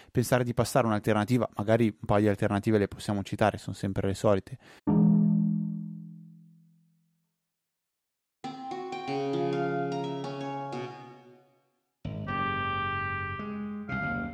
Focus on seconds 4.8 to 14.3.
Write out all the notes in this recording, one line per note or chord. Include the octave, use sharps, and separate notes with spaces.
E3 F3 G#3 D4
C4
F#4
G5
C#3
F3
F5
A#5
E5
C#4
C#5
B2
G#1
F#1 G#2 G4
G#3
C2 C3 F5
F#1 D#2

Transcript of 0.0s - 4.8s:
pensare di passare un'alternativa, magari un paio di alternative le possiamo citare, sono sempre le solite,